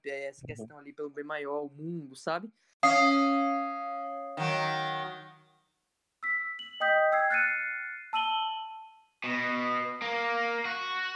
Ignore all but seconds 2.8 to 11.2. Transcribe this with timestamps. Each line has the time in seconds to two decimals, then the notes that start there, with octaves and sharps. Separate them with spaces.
2.83 C#4 F5 D#6 C7
4.37 D#3 F#3
6.23 E6 B6
6.59 F#7
6.80 D#5 G5 D#6 G6 B6
7.12 G5 E6 G#6 C7
7.30 F6 F#6 A6 C7 C#7 D#7
8.13 A5 E6 D#7 F#7 G7
9.24 B2
10.02 A#3
10.65 F#4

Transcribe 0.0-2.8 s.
É essa uhum. questão ali pelo bem maior, o mundo, sabe?